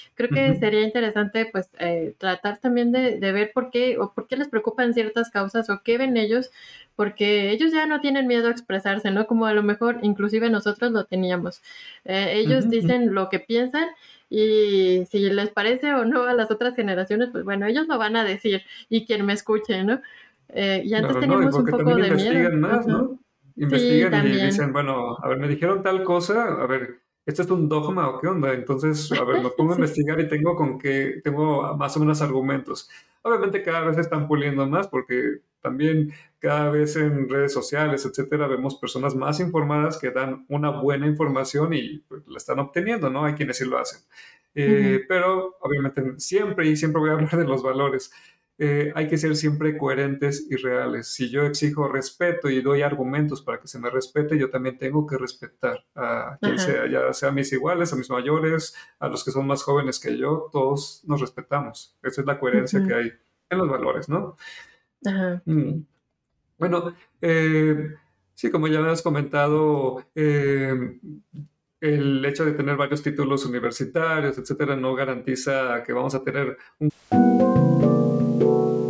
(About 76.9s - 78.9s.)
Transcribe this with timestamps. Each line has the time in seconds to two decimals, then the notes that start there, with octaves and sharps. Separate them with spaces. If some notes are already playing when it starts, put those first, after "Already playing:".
77.12 G3 A#3 B3 E4 F#5
77.40 C5
77.56 C#3 E3 B4
77.80 A#3 G#4 D5
78.20 A#3
78.40 F#4 A4 B4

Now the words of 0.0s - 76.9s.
creo que sería interesante pues eh, tratar también de, de, ver por qué o por qué les preocupan ciertas causas o qué ven ellos, porque ellos ya no tienen miedo a expresarse, ¿no? Como a lo mejor inclusive nosotros lo teníamos. ellos dicen lo que piensan y si les parece o no a las otras generaciones, pues bueno, ellos lo van a decir y quien me escuche, ¿no? Eh, y antes teníamos un poco de investigan Más, ¿no? Investigan y dicen, bueno, a ver, me dijeron tal cosa, a ver, ¿esto es un dogma o qué onda? Entonces, a ver, me pongo a investigar y tengo con que, tengo más o menos argumentos. Obviamente cada vez están puliendo más porque también cada vez en redes sociales, etcétera, vemos personas más informadas que dan una buena información y pues, la están obteniendo, ¿no? Hay quienes sí lo hacen. Eh, pero obviamente siempre y siempre voy a hablar de los valores. Eh, hay que ser siempre coherentes y reales. Si yo exijo respeto y doy argumentos para que se me respete, yo también tengo que respetar a quien sea, ya sea a mis iguales, a mis mayores, a los que son más jóvenes que yo, todos nos respetamos. Esa es la coherencia que hay en los valores, ¿no? Mm. Bueno, eh, sí, como ya me comentado, eh, el hecho de tener varios títulos universitarios, etcétera, no garantiza que vamos a tener un